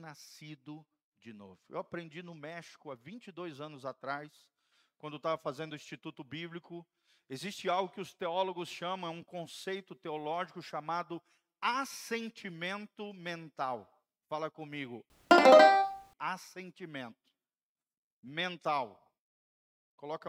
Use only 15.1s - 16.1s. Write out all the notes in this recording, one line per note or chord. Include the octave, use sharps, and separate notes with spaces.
F4
D4
C4
D#5
G4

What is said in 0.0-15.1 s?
nascido de novo. Eu aprendi no México há 22 anos atrás, quando estava fazendo o Instituto Bíblico. Existe algo que os teólogos chamam, um conceito teológico chamado assentimento mental. Fala comigo,